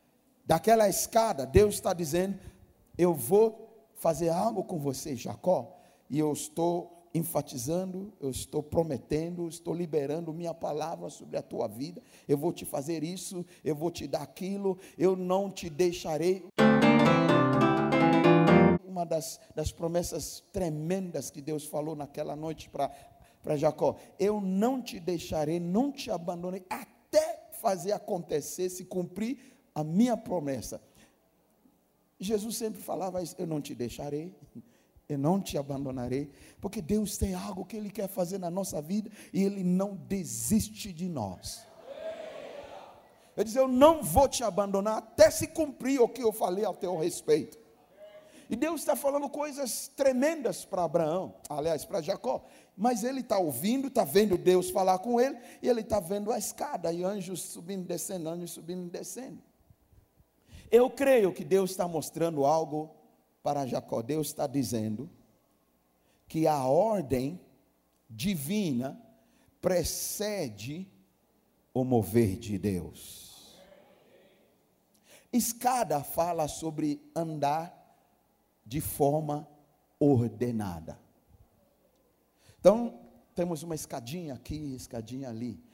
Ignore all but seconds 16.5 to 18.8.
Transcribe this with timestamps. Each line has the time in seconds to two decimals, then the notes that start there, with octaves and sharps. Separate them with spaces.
16.59 D2 A3 C4
16.82 D2 A#3 D4
16.99 D4
17.05 E3 C4 E4
17.29 C3 D4 F4
17.53 D2
17.61 E4 G4
17.77 D2
17.92 C4 E4
18.00 E3
18.13 E4
18.24 E3 D4 F4
18.47 F2 G3 A#3